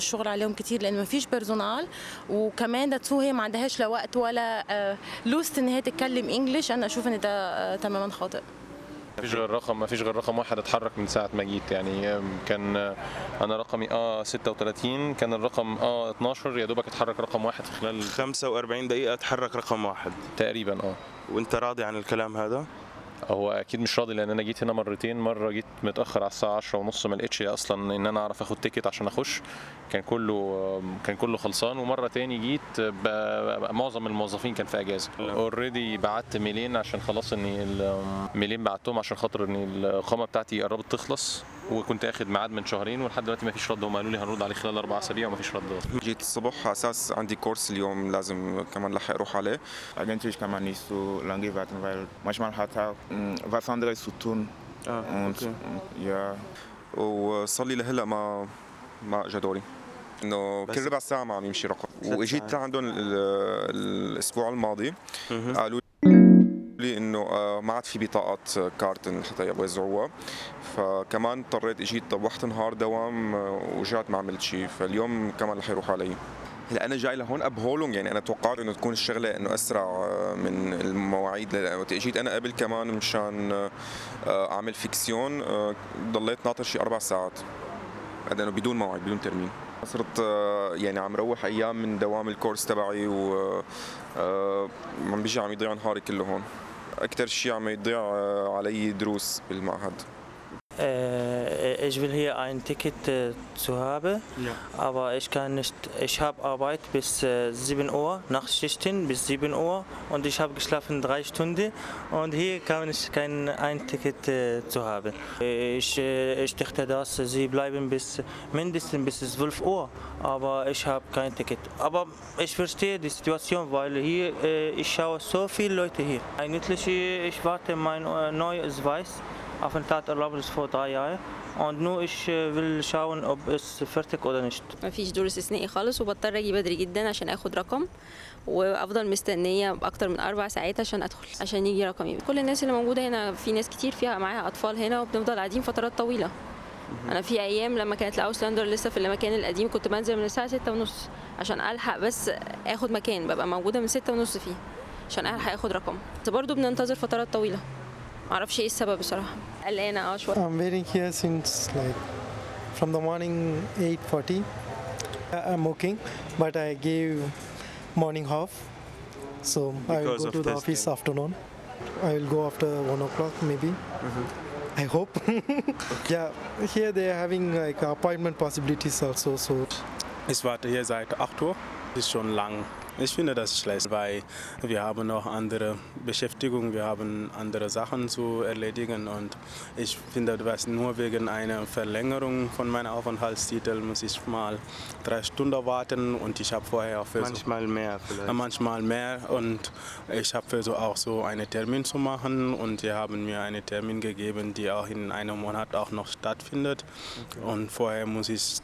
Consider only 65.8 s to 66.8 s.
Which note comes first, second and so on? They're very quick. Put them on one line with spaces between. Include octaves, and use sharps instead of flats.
D4 F#3 C4 E4 A#3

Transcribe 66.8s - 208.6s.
لي إنه آه، ما عاد في بطاقات Karten حتى يوزعوها فكمان اضطريت اجيت طوحت نهار دوام آه، ورجعت ما عملت شيء فاليوم كمان رح يروح علي. هلا أنا جاي لهون abholen يعني أنا توقعت إنه تكون الشغلة إنه أسرع آه، من المواعيد وقت إجيت أنا قبل كمان مشان آه، أعمل Fiktion ضليت ناطر شي أربع ساعات. هذا إنه بدون موعد بدون Termin صرت يعني عم روح أيام من دوام الكورس تبعي و عم بيجي عم يضيع نهاري كله هون. أكثر شيء عم يضيع علي دروس بالمعهد. Äh, ich will hier ein Ticket äh, zu haben, aber ich kann nicht. Ich habe Arbeit bis äh, 7 Uhr, Nachtschichten bis 7 Uhr und ich habe geschlafen drei Stunden und hier kann ich kein ein Ticket äh, zu haben. Ich, äh, ich dachte, dass sie bleiben bis mindestens bis 12 Uhr, aber ich habe kein Ticket. Aber ich verstehe die Situation, weil hier äh, ich schaue so viele Leute hier. Eigentlich äh, ich warte mein äh, neues Weiß. Aufenthaltserlaubnis vor drei Jahren und nur ich will schauen, ob es fertig oder nicht. مفيش دور استثنائي خالص وبضطر أجي بدري جدا عشان آخد رقم وأفضل مستنية أكتر من أربع ساعات عشان أدخل عشان يجي رقمي. كل الناس اللي موجودة هنا في ناس كتير فيها معاها أطفال هنا وبنفضل قاعدين فترات طويلة. أنا في أيام لما كانت الاوسلاندر لسه في المكان القديم كنت بنزل من الساعة ستة ونص عشان ألحق بس آخد مكان ببقى موجودة من ستة ونص فيه عشان ألحق آخد رقم. بس برضه بننتظر فترات طويلة. معرفش إيه السبب بصراحة. Elena I'm waiting here since like from the morning 8.40. Uh, I'm working, but I gave morning off. So because I will go to the office thing. afternoon. I will go after 1 o'clock maybe. Mm-hmm. I hope. yeah, here they are having like appointment possibilities also. So. Es water hier seit 8 It's Ist schon lang. Ich finde das schlecht, weil wir haben noch andere Beschäftigung, wir haben andere Sachen zu erledigen und ich finde, dass nur wegen einer Verlängerung von meinem Aufenthaltstitel muss ich mal drei Stunden warten und ich habe vorher auch versucht, Manchmal mehr vielleicht. manchmal mehr und ich habe versucht auch so einen Termin zu machen und die haben mir einen Termin gegeben, die auch in einem Monat auch noch stattfindet und vorher muss ich,